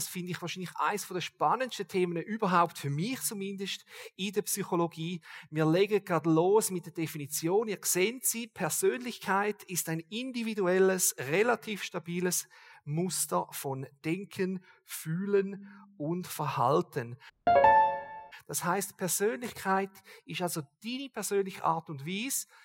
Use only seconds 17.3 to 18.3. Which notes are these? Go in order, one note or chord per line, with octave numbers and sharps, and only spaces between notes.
F5
C#5
A5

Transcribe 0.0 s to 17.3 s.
Das finde ich wahrscheinlich eines der spannendsten Themen überhaupt, für mich zumindest, in der Psychologie. Wir legen gerade los mit der Definition. Ihr seht sie, Persönlichkeit ist ein individuelles, relativ stabiles Muster von Denken, Fühlen und Verhalten.